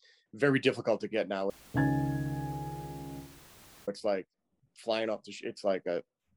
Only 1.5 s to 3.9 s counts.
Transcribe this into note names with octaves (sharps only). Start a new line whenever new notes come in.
C#2 D#3 C#4 G#5 G#6 A6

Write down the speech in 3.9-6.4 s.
It's like flying off the. Sh- it's like a.